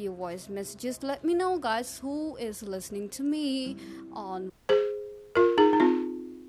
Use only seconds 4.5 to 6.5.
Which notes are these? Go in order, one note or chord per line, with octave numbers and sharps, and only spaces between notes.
G#4 C5
F4 A#4
D#4 G#4
D#4
C4 F4